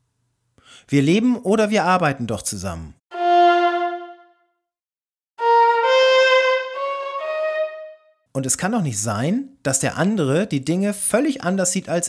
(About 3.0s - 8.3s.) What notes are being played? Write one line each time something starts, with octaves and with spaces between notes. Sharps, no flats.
F4
A#4
C5
C#5
D#5